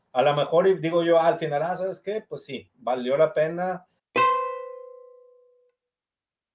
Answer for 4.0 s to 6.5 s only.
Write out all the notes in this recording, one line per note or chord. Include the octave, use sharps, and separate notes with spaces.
B4 C5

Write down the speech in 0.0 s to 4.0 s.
A lo mejor digo yo al final, ah, ¿sabes qué? Pues sí, valió la pena.